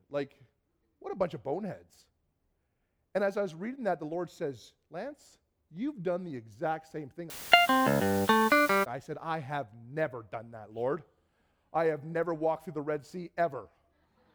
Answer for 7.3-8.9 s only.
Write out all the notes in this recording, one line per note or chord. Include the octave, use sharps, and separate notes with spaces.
F5
C4
C#2
G2
A3
D4
G3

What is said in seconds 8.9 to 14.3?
I said, I have never done that, Lord. I have never walked through the Red Sea ever.